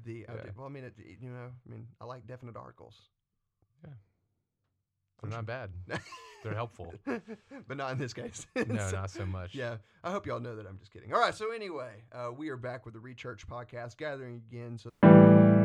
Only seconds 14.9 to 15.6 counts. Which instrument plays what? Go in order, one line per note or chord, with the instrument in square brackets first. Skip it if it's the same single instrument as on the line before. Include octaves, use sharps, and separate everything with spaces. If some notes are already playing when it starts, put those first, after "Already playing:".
[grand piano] A2 E3 G3